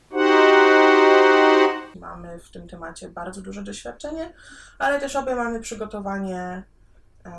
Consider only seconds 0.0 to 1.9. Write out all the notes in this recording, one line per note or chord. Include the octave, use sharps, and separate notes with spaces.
D#4 F#4 G4 C5 F#5